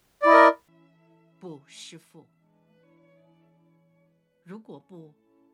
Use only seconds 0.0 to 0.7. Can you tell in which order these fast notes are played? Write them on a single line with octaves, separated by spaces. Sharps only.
D5 E4 D#5 A#4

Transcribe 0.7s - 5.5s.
不，师父。如果不。